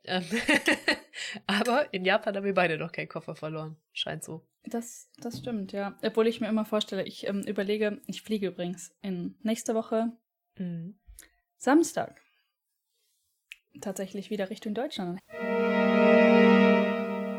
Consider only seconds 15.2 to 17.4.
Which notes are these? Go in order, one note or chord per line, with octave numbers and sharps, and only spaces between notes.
G3 G#3 A#3 A#4 D#5 E5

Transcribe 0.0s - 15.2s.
Ähm, aber in Japan haben wir beide noch keinen Koffer verloren. Scheint so. Das, das stimmt, ja. Obwohl ich mir immer vorstelle, ich ähm, überlege, ich fliege übrigens in nächste Woche mhm. Samstag tatsächlich wieder Richtung Deutschland.